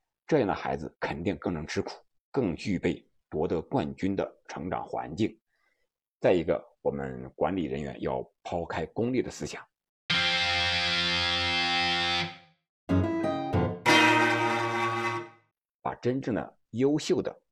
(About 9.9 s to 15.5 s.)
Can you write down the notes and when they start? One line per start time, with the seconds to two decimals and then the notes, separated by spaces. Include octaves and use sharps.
10.10 F3 C4
12.89 F#2 E3 G#3 C#4
13.04 E4
13.23 C#3 D#5 G5
13.53 F2 G#2 B2 D3 E4
13.86 A2 D#4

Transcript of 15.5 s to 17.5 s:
把真正的优秀的。